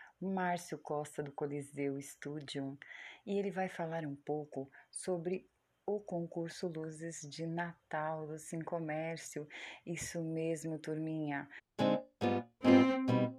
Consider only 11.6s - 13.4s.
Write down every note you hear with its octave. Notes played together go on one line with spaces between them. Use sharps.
D3 G#3 C4 D#4
G#2 G3 B3 F4
G#2 G3 B3 C4 F4
B2 G3 B3 D#4